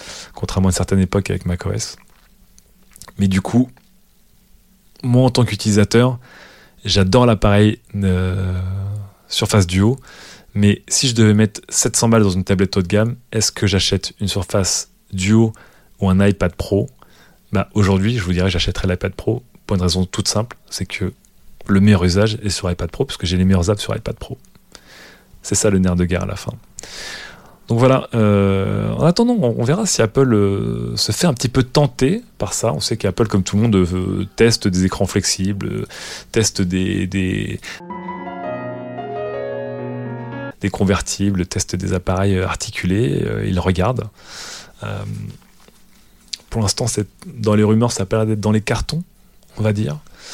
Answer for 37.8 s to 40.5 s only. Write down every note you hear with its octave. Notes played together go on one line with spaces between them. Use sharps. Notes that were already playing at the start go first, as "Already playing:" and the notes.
Already playing: F3
F#3 B5
B5
C#4
F5
B2 D#5
B2
G#3 F5
D#5
B3
C#5
B2
B2
A#3
C#4